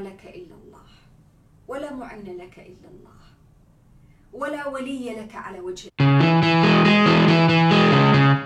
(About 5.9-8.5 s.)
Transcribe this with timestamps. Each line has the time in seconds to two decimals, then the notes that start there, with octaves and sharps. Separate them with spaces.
6.00 C#3
6.20 E3
6.43 E3
6.63 G#3
6.85 G#3
7.06 E3
7.28 E3
7.49 E3
7.71 G#3
7.92 C#3
8.14 C#3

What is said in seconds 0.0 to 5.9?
لك إلا الله ولا معين لك إلا الله. ولا ولي لك على وجه